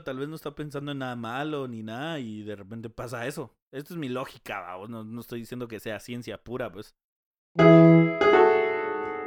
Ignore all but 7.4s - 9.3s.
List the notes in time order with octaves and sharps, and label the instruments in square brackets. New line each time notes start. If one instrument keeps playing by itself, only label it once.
[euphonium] E3 [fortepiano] E4 G#4
[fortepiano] G#4
F#4 A4